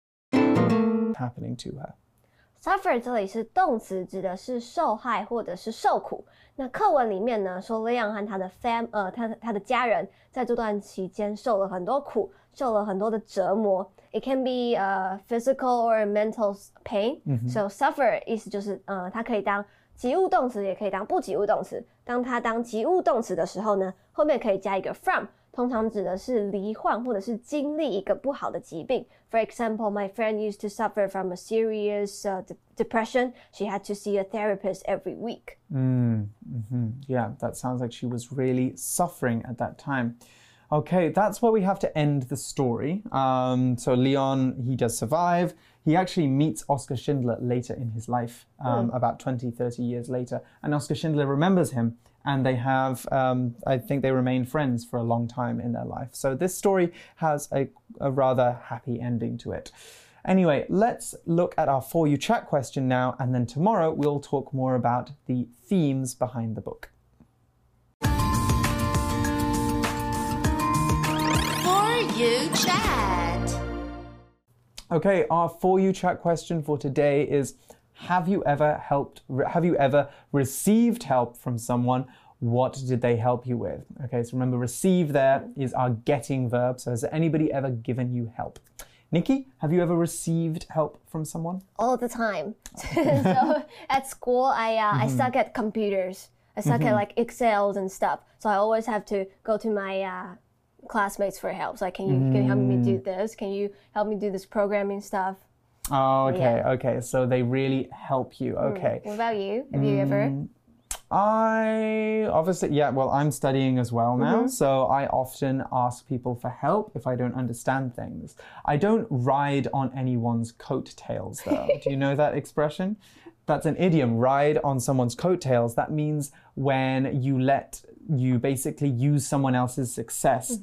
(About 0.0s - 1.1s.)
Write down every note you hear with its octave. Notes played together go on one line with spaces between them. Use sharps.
C4 D4 E4 F#4 A4
A#2 F3 G#3 A#3 B3
A3 A#3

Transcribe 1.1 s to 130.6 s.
happening to her. Suffer 这里是动词，指的是受害或者是受苦。那课文里面呢，说 Leon 和他的 fam 呃，他他的家人在这段期间受了很多苦，受了很多的折磨。It can be uh physical or mental pain. So suffer 意思就是呃，它可以当及物动词，也可以当不及物动词。当它当及物动词的时候呢，后面可以加一个 from。通常指的是罹患或者是经历一个不好的疾病。For example, my friend used to suffer from a serious uh, depression. She had to see a therapist every week. -hmm. Yeah, that sounds like she was really suffering at that time. Okay, that's where we have to end the story. Um, so Leon, he does survive. He actually meets Oskar Schindler later in his life, um, mm. about 20, 30 years later. And Oskar Schindler remembers him and they have, um, I think they remain friends for a long time in their life. So this story has a, a rather happy ending to it. Anyway, let's look at our For You chat question now, and then tomorrow we'll talk more about the themes behind the book. For You chat. Okay, our For You chat question for today is have you ever helped, have you ever received help from someone? What did they help you with? Okay, so remember, receive there is our getting verb. So has anybody ever given you help? Nikki, have you ever received help from someone? All the time. so at school, I uh, mm -hmm. I suck at computers. I suck mm -hmm. at like Excels and stuff. So I always have to go to my uh, classmates for help. So like, can you can you help me do mm. this? Can you help me do this programming stuff? Oh, okay, yeah. okay. So they really help you. Mm. Okay. Mm. What about you? Have you ever? Mm, I obviously, yeah, well, I'm studying as well now, mm -hmm. so I often ask people for help if I don't understand things. I don't ride on anyone's coattails, though. Do you know that expression? That's an idiom, ride on someone's coattails. That means when you let you basically use someone else's success mm -hmm.